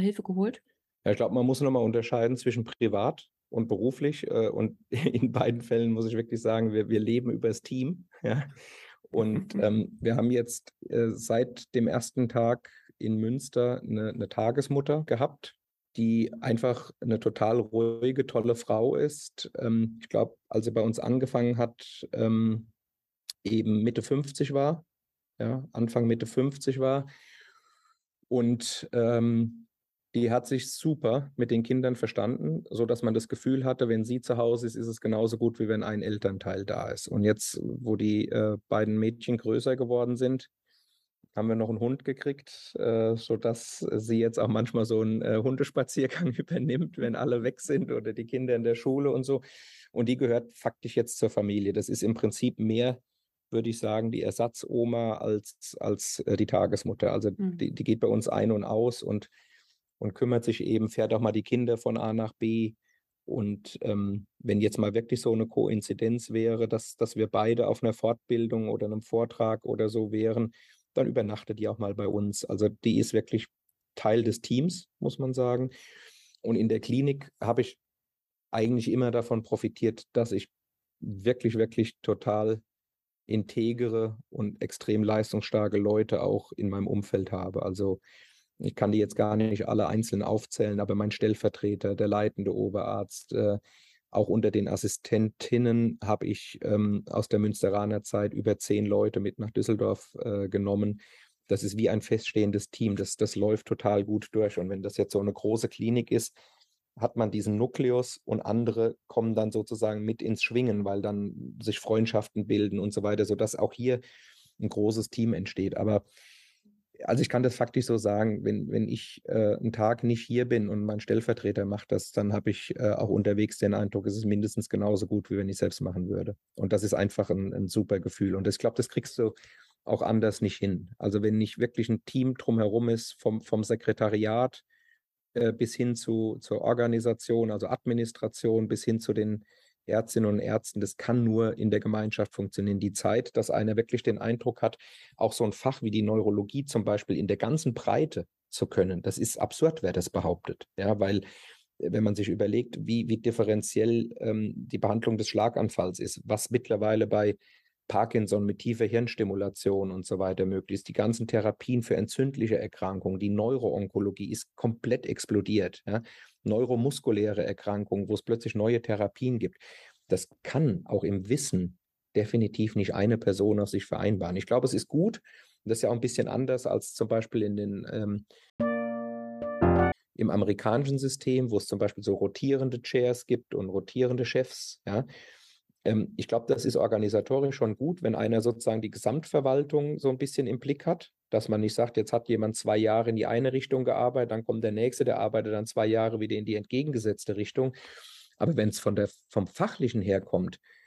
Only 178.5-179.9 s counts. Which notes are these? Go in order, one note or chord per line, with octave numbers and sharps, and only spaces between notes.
A#3 D5
D5
F1 F2 F4
D5 F#5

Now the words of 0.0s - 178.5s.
Hilfe geholt? Ja, ich glaube, man muss nochmal unterscheiden zwischen privat und beruflich. Äh, und in beiden Fällen muss ich wirklich sagen, wir, wir leben über das Team. Ja. Und ähm, wir haben jetzt äh, seit dem ersten Tag in Münster eine, eine Tagesmutter gehabt, die einfach eine total ruhige, tolle Frau ist. Ähm, ich glaube, als sie bei uns angefangen hat, ähm, eben Mitte 50 war, ja, Anfang Mitte 50 war. Und ähm, die hat sich super mit den Kindern verstanden, so dass man das Gefühl hatte, wenn sie zu Hause ist, ist es genauso gut, wie wenn ein Elternteil da ist. Und jetzt, wo die äh, beiden Mädchen größer geworden sind, haben wir noch einen Hund gekriegt, äh, so dass sie jetzt auch manchmal so einen äh, Hundespaziergang übernimmt, wenn alle weg sind oder die Kinder in der Schule und so. Und die gehört faktisch jetzt zur Familie. Das ist im Prinzip mehr, würde ich sagen, die Ersatzoma als, als äh, die Tagesmutter. Also mhm. die, die geht bei uns ein und aus und und kümmert sich eben, fährt auch mal die Kinder von A nach B. Und ähm, wenn jetzt mal wirklich so eine Koinzidenz wäre, dass, dass wir beide auf einer Fortbildung oder einem Vortrag oder so wären, dann übernachtet die auch mal bei uns. Also die ist wirklich Teil des Teams, muss man sagen. Und in der Klinik habe ich eigentlich immer davon profitiert, dass ich wirklich, wirklich total integere und extrem leistungsstarke Leute auch in meinem Umfeld habe. Also ich kann die jetzt gar nicht alle einzeln aufzählen, aber mein Stellvertreter, der leitende Oberarzt, äh, auch unter den Assistentinnen habe ich ähm, aus der Münsteraner Zeit über zehn Leute mit nach Düsseldorf äh, genommen. Das ist wie ein feststehendes Team. Das, das läuft total gut durch. Und wenn das jetzt so eine große Klinik ist, hat man diesen Nukleus und andere kommen dann sozusagen mit ins Schwingen, weil dann sich Freundschaften bilden und so weiter, sodass auch hier ein großes Team entsteht. Aber also ich kann das faktisch so sagen, wenn, wenn ich äh, einen Tag nicht hier bin und mein Stellvertreter macht das, dann habe ich äh, auch unterwegs den Eindruck, es ist mindestens genauso gut, wie wenn ich selbst machen würde. Und das ist einfach ein, ein super Gefühl. Und ich glaube, das kriegst du auch anders nicht hin. Also wenn nicht wirklich ein Team drumherum ist, vom, vom Sekretariat äh, bis hin zu, zur Organisation, also Administration, bis hin zu den Ärztinnen und Ärzten, das kann nur in der Gemeinschaft funktionieren. Die Zeit, dass einer wirklich den Eindruck hat, auch so ein Fach wie die Neurologie zum Beispiel in der ganzen Breite zu können, das ist absurd, wer das behauptet. Ja, weil wenn man sich überlegt, wie, wie differenziell ähm, die Behandlung des Schlaganfalls ist, was mittlerweile bei Parkinson mit tiefer Hirnstimulation und so weiter möglich ist, die ganzen Therapien für entzündliche Erkrankungen, die Neuroonkologie ist komplett explodiert. Ja? Neuromuskuläre Erkrankungen, wo es plötzlich neue Therapien gibt. Das kann auch im Wissen definitiv nicht eine Person auf sich vereinbaren. Ich glaube, es ist gut. Das ist ja auch ein bisschen anders als zum Beispiel in den ähm,